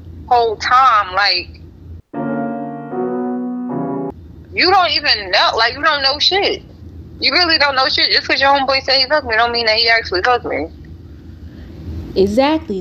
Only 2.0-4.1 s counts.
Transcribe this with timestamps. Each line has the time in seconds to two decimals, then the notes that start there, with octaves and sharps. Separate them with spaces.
2.13 D3 A#3 C#4
2.91 F#3 B3 F#4
3.69 C#3 E3 G3